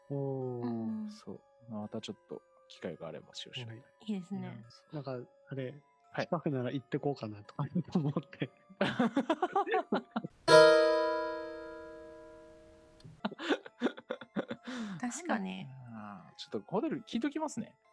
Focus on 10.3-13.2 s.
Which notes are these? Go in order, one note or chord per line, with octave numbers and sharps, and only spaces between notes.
E4 A#4 B4 D#5